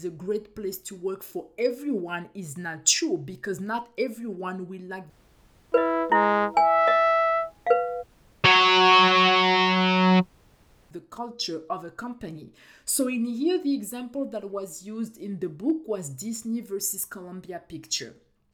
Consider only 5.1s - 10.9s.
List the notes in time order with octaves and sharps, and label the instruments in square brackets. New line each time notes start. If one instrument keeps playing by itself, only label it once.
[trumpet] E4 [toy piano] B4 D#5
[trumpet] G#3 [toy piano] E4
[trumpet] E5 [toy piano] G#5
[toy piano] D#5
B4 F5
[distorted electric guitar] F#3 C#5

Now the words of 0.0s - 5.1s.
a great place to work for everyone is not true because not everyone will like